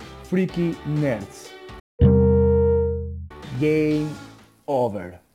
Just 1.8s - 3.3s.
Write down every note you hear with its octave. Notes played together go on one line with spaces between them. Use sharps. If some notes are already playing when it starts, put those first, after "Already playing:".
E2 C3 G3 A#4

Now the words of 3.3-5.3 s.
Game over.